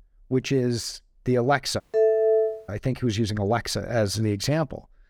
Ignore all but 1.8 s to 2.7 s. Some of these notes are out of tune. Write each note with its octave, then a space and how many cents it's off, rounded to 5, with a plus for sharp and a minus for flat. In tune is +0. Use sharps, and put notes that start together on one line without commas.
A4 +0 E5 +0